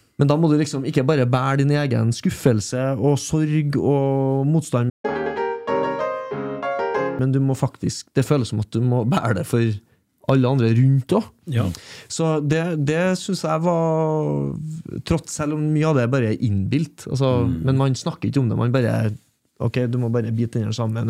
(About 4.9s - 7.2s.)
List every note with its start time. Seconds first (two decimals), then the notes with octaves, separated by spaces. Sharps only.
5.04 D#2 D#3 A#3 C#4 G#4
5.15 G4
5.26 G#4
5.36 G4 A#4
5.67 C2 C3 D#3 G3 A#4 C#5
5.83 A#4 C#5
5.99 C5 D#5
6.31 C#2 C#3 G#3 C4
6.62 C#5 F5
6.79 G4 A#4
6.94 C#3 F3 G#4 C5